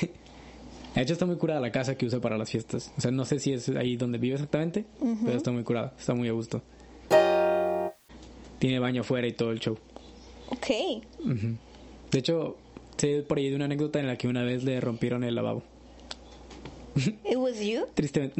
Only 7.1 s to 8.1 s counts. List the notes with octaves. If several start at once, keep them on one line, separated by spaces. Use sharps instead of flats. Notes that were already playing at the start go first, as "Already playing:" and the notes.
F#2 F4 G4 D#5 A#5